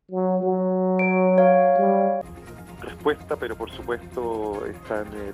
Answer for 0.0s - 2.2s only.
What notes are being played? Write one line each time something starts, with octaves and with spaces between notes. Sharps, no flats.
F#3
F#3
C#5 D7
C#5 F5
G3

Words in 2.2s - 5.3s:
respuesta, pero por supuesto están eh,